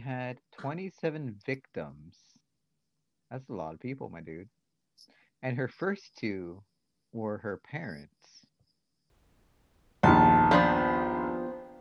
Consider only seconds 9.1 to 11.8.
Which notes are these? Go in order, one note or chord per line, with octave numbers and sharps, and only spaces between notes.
A#1 D#2 B3 A5
F3 B3 D4 G4 C5